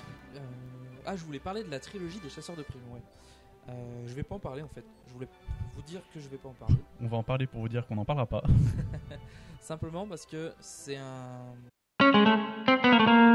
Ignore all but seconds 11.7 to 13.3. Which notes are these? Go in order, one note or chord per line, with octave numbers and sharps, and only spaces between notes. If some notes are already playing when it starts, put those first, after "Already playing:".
C#4
G#3
A3
C4
B3
A#3
A3
A#3